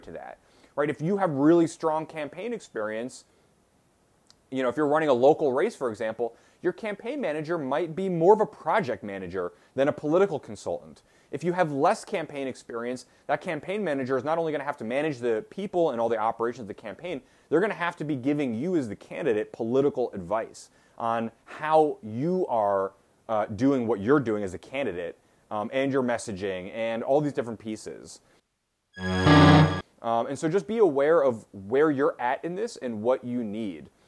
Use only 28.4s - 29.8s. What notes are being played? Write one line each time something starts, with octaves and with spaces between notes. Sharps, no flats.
F#2 G#6
D#3 D4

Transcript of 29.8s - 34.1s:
Um, and so just be aware of where you're at in this and what you need.